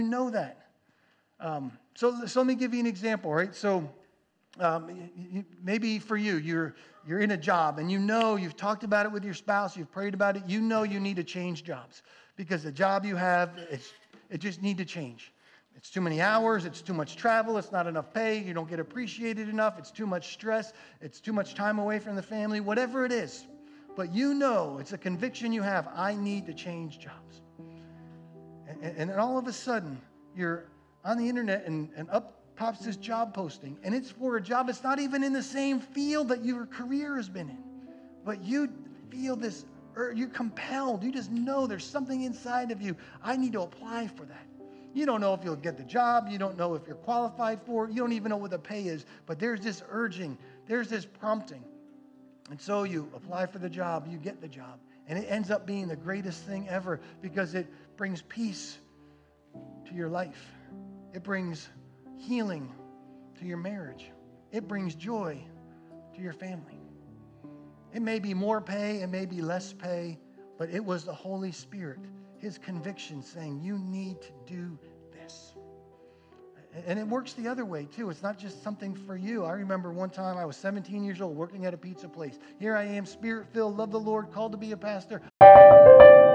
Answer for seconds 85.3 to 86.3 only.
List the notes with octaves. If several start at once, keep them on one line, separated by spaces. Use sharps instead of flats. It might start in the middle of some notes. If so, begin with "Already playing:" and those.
D5 G5
D5
D5
C5
D5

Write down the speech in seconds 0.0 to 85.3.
know that. Um, so, so let me give you an example, right? So um, maybe for you, you're, you're in a job and you know you've talked about it with your spouse, you've prayed about it, you know you need to change jobs because the job you have, it's, it just need to change. It's too many hours, it's too much travel, it's not enough pay, you don't get appreciated enough, it's too much stress, it's too much time away from the family, whatever it is. But you know, it's a conviction you have, I need to change jobs. And, and then all of a sudden, you're on the internet and, and up pops this job posting, and it's for a job It's not even in the same field that your career has been in. But you feel this, or you're compelled. You just know there's something inside of you. I need to apply for that. You don't know if you'll get the job. You don't know if you're qualified for it. You don't even know what the pay is. But there's this urging, there's this prompting. And so you apply for the job, you get the job. And it ends up being the greatest thing ever because it brings peace to your life. It brings healing to your marriage. It brings joy to your family. It may be more pay, it may be less pay, but it was the Holy Spirit, His conviction saying, You need to do. And it works the other way too. It's not just something for you. I remember one time I was 17 years old working at a pizza place. Here I am, spirit filled, love the Lord, called to be a pastor.